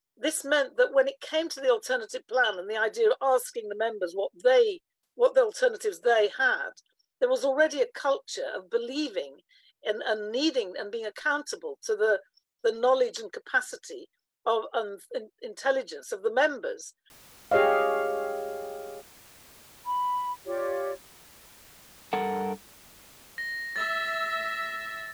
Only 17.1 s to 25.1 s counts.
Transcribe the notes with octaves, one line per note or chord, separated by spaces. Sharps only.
G4 G#4 C#5 D#5 F5
B5
F4 G4 C#5 D5
G2 A4 A#4 F#5
A#6
E5 A6